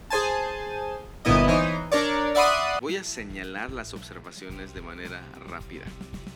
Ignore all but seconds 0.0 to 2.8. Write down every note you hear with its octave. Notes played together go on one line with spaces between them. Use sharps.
G#4 C5 G#5 A5
G1 D2 A#2 B3 E4 D#5
E3 D#4 C5 C#5
D4 A#4 C#5 D5
D5 E5 F#5 B5 C6 D#6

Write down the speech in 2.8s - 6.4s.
Voy a señalar las observaciones de manera rápida.